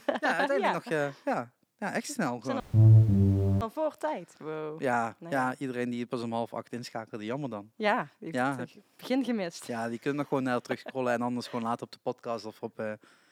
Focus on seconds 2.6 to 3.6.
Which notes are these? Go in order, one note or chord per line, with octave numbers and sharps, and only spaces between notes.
A2
G2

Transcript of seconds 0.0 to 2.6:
Ja, uiteindelijk Ja. nog, eh, ja, ja, echt snel We zijn gewoon.